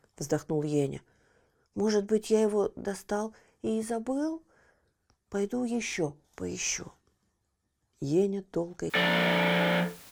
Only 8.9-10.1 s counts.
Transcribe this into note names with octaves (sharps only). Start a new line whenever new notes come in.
F3 A4 D5